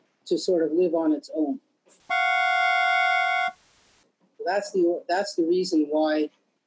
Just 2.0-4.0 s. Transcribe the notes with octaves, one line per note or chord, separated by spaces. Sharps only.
F5 F#5 C#6